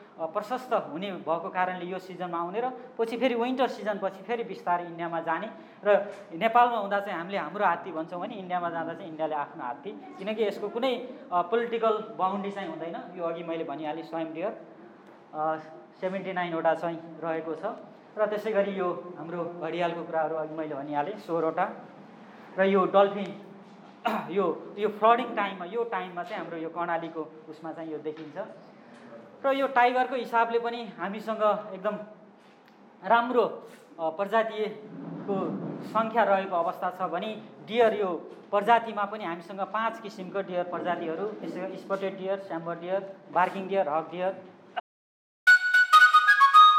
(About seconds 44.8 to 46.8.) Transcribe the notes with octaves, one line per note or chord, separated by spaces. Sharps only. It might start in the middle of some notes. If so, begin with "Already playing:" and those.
F#6
F#6
D#6
F#6
D#6
G#6
C#6
D#6